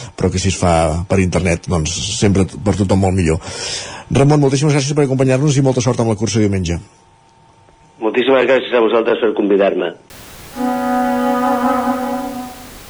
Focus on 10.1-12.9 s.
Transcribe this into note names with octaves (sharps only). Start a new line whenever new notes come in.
B3 C#4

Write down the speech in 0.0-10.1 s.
però que si es fa per internet, doncs sempre per tothom molt millor. Ramon, moltíssimes gràcies per acompanyar-nos i molta sort amb la cursa diumenge. Moltíssimes gràcies a vosaltres per convidar-me.